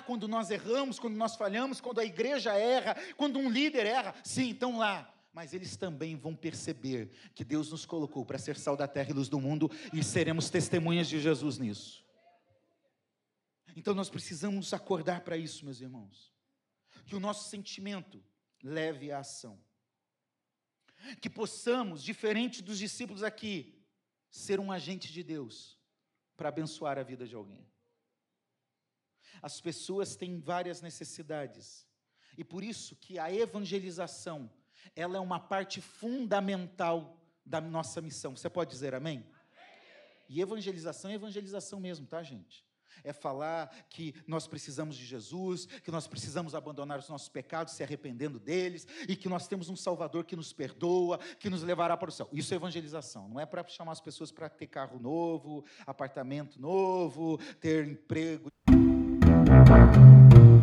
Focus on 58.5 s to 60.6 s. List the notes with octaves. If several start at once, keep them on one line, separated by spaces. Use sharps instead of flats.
C4 E4
E2 D#4
C2
A#1 F2
C3 G#3
A#2 D#3